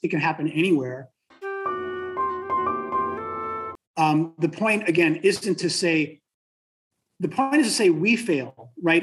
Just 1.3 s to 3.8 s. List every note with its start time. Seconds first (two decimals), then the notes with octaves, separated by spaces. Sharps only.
1.41 G4
1.66 F#4 D6
2.16 G4 C6
2.29 F#4
2.41 G4
2.50 F#4 C6
2.66 G4 D6
2.92 G4 C6
3.17 A4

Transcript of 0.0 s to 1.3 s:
it can happen anywhere.